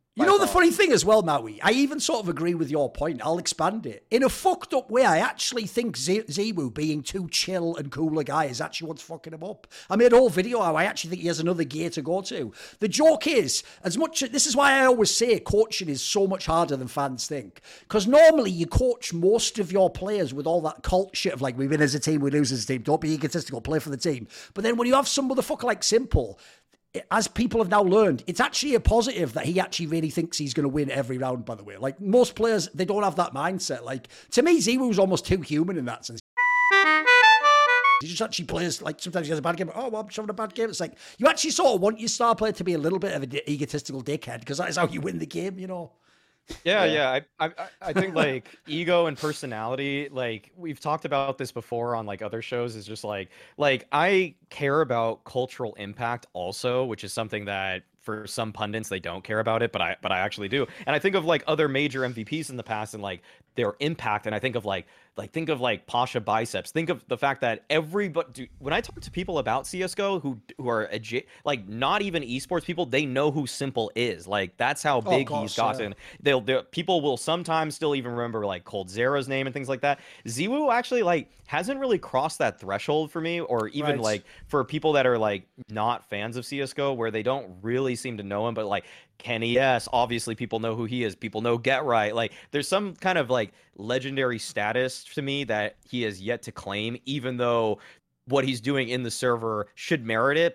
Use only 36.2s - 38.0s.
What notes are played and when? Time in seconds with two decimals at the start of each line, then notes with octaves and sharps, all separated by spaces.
36.38 B5
36.71 G4
36.85 D#4
37.06 B4
37.23 A5
37.43 D5
37.68 B4
37.84 C#6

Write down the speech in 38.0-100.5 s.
He just actually plays like sometimes he has a bad game. Oh, well, I'm just having a bad game. It's like you actually sort of want your star player to be a little bit of an egotistical dickhead because that is how you win the game, you know? Yeah, yeah. I, I, I think like ego and personality, like we've talked about this before on like other shows, is just like like I care about cultural impact also, which is something that for some pundits they don't care about it but i but i actually do and i think of like other major mvps in the past and like their impact and i think of like like think of like pashaBiceps. Think of the fact that everybody when I talk to people about CS:GO who who are like not even esports people, they know who s1mple is. Like that's how oh, big oh, he's gotten. Yeah. They'll, they'll people will sometimes still even remember like cold coldzera's name and things like that. ZywOo actually like hasn't really crossed that threshold for me, or even right. like for people that are like not fans of CS:GO where they don't really seem to know him, but like kennyS. Obviously, people know who he is. People know GeT_RiGhT. Like, there's some kind of like legendary status to me that he has yet to claim, even though what he's doing in the server should merit it.